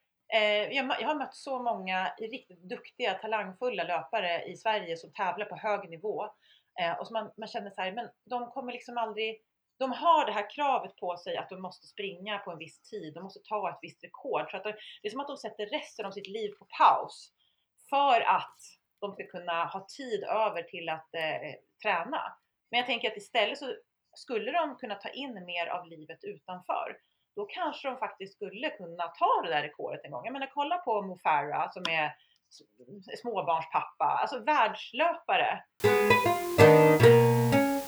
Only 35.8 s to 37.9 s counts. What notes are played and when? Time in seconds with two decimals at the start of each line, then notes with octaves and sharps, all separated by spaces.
35.84 G#3 B3
36.10 B4
36.26 F4
36.58 D#3 B3 D4
37.00 B2 A#3
37.52 C#4